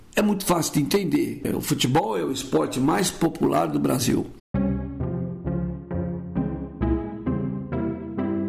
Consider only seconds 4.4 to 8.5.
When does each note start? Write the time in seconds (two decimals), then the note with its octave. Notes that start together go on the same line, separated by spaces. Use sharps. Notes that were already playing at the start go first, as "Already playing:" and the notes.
4.54 C#2 C3 G3 C#4
4.99 E2 C3 F3
5.45 C#2 C#3 F3
5.91 F2 C#3 F3
6.35 C#2 C#3 E3 G#3 C4
6.81 C2 A#2 G#3 E4
7.26 E2 C#3 G3 C4
7.72 E2 C3 G3 A#3 E4
8.17 G2 G3 C4 E4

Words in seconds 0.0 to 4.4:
É muito fácil de entender. O futebol é o esporte mais popular do Brasil.